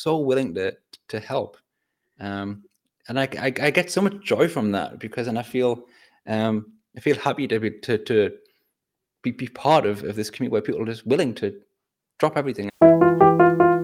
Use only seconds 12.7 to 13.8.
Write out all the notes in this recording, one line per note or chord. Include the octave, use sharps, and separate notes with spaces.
E3 E4
F4
E3 G4
F4
F4